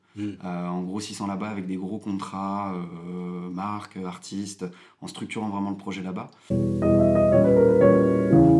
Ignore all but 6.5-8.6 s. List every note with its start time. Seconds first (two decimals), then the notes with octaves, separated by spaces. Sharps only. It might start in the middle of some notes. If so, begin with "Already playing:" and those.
Already playing: E2 B2 G3 C#5
6.82 E2 B2 G3 D#5
6.99 E5
7.15 D#5
7.31 A#2 G3 C#4 C#5
7.44 B4
7.56 A#4
7.69 B4
7.81 A#2 G3 C#4 C#5
8.31 E2 C#3 E3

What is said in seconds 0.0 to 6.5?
Mmh. en grossissant là-bas avec des gros contrats, marques, artistes, en structurant vraiment le projet là-bas.